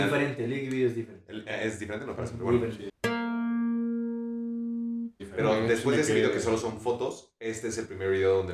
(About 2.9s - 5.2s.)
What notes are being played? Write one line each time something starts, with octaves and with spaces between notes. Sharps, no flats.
A#3 E5